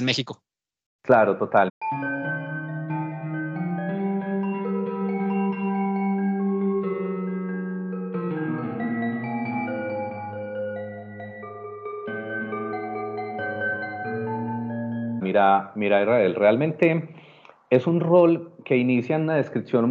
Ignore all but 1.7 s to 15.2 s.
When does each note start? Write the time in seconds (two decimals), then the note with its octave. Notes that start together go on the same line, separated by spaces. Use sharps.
1.81 A5
1.92 C#3
2.02 C#5
2.24 D#3 C#5
2.46 C#5
2.68 E5
2.90 D#3 A5
3.12 E5
3.23 D#3
3.34 C#5
3.56 F3 G5
3.78 D5
3.89 G3
4.00 G5
4.21 G3 D5
4.43 B5
4.54 G3
4.65 A#4
4.86 G3 A#4
5.09 G5
5.20 G3
5.30 B5
5.52 G3 B5
5.75 G5
5.96 G5
6.18 D4
6.40 G4
6.61 G4
6.83 F#3 A#4
7.05 A#4
7.27 D4
7.49 D4
7.71 D4
7.93 A#4
8.14 F3 A#4
8.31 D#3
8.37 D4
8.47 B2
8.58 A#4
8.64 A2
8.79 A#2 F5
9.02 F5
9.12 B2
9.24 G#5
9.45 A2 G#5
9.67 C5
9.78 G#2
9.90 G#5
10.11 G#2 G#5
10.33 C5
10.55 C5
10.76 F5
10.98 F5
11.20 F5
11.43 G#4
11.64 G#4
11.85 G#4
12.07 A2 C#5
12.30 C#5
12.41 A2
12.52 G#4
12.73 F#5
12.95 G#4
13.17 F#5
13.39 G#2 C#5
13.61 C#5
13.72 G#2
13.82 F#5
14.04 A#2 A4
14.27 D#4
14.48 D#4
14.70 D5
14.92 D5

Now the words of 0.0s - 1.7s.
México? Claro, total.